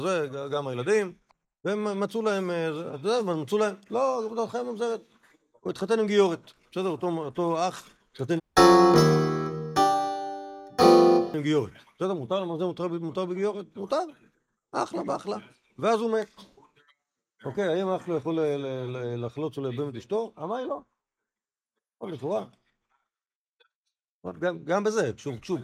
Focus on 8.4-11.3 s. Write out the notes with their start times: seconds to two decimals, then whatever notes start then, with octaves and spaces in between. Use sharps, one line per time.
8.57 F3 F#3 C#4 E4 F#4 A4
8.94 D#2 E4 E5
9.76 D4 G4
10.79 F3 G3 A3 B3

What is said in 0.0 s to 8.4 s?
וזה, גם הילדים, והם מצאו להם, אה, זה, אתה יודע, מצאו להם, לא, זה בדרך כלל ממזרת. הוא התחתן עם גיורת, בסדר, אותו, אח התחתן